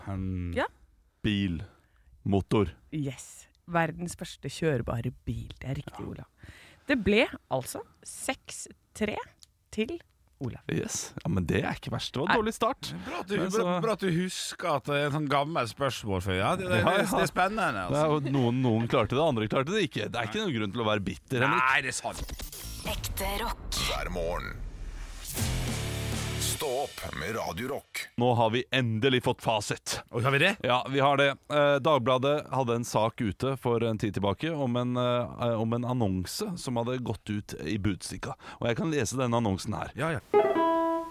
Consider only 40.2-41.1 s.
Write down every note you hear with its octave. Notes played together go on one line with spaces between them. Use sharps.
G#4
E5
G4
E5
E4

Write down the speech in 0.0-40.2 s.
En Ja. Bil. Motor. Yes. Verdens første kjørbare bil. Det er riktig, Olav. Det ble altså 6-3 til Olav. Yes. Ja, Men det er ikke verst. Det var en dårlig start. Bra at, du, så- bra at du husker at det er en sånn gammel spørsmål for ja, det, det, det, det er spennende. Det er Altså. noen, noen klarte det, andre klarte det ikke. Det er ikke noen grunn til å være bitter, Henrik. Nei, det er sant. Ekte rock. hver morgen. Stå opp med Radio Rock. Nå har vi endelig fått fasit. Og har vi det? Ja, vi har det. Eh, Dagbladet hadde en sak ute for en tid tilbake om en, eh, om en annonse som hadde gått ut i Budstikka. Og jeg kan lese denne annonsen her. Ja, ja.